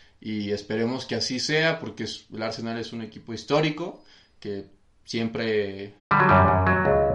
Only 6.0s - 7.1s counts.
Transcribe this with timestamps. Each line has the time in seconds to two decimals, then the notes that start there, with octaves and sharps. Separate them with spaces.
6.11 D3 G3
6.20 F#3
6.29 F#2 G3
6.48 F#2
6.67 F#3
6.85 C#2